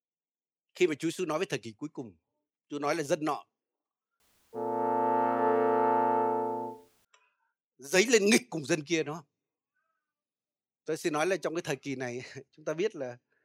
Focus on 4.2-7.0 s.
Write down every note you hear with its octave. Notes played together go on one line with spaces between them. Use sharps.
A#2 C4 A4